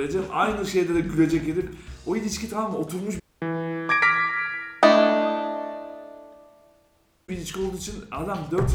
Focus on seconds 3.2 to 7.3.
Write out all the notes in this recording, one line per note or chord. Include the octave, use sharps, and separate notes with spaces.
E3
D6 G#6 A#6 D7
D6 F6 A#6 B6 D7
A3 D4 E4 D#5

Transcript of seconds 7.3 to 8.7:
bir ilişki olduğu için adam 4